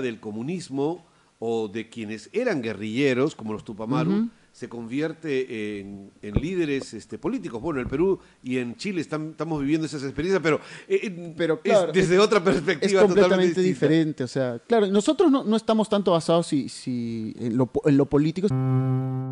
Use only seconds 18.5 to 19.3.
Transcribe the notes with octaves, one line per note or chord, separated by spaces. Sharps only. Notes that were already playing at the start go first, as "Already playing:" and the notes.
Already playing: C3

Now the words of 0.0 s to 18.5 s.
del comunismo o de quienes eran guerrilleros, como los Tupamaru, se convierte en, en líderes este, políticos. Bueno, en el Perú y en Chile están- estamos viviendo esas experiencias, pero, eh, eh, Pero, es desde es- otra Es perspectiva completamente totalmente diferente, o sea, claro, nosotros no, no estamos tanto basados si, si en, lo, en lo político,